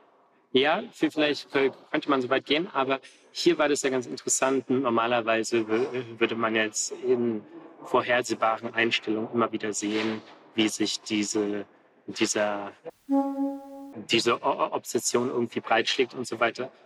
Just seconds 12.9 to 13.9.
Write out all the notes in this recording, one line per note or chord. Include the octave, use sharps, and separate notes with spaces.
C#4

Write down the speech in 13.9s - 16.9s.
diese Obsession irgendwie breitschlägt und so weiter.